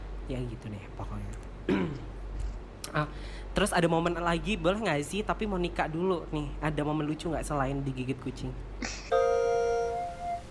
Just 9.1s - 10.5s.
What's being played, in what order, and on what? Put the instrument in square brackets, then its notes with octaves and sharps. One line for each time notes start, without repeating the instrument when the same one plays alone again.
[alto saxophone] A#4 [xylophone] C5 D#6 [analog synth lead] F5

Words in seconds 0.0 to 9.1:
ya gitu deh pokoknya. Ah, terus ada momen lagi boleh nggak sih? Tapi mau nikah dulu nih ada momen lucu nggak selain digigit kucing?